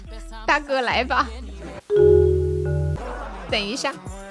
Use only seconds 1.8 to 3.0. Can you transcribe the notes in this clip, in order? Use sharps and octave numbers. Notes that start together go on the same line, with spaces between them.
G#4
E2 D3 F#4
E2 D3